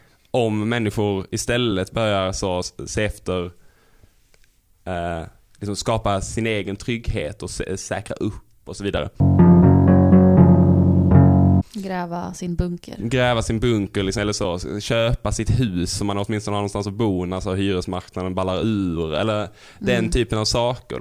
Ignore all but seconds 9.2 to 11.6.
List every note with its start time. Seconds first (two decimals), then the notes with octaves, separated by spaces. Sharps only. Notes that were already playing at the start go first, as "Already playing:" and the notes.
Already playing: F#2 C#3
9.39 F3
9.62 F#2 C#3 F#3
9.88 F#3
10.12 F#3
10.37 F#2 C#3 F3
11.11 F#2 C#3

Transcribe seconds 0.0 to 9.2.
om människor istället börjar så se efter, eh, liksom skapa sin egen trygghet och säkra upp och så vidare.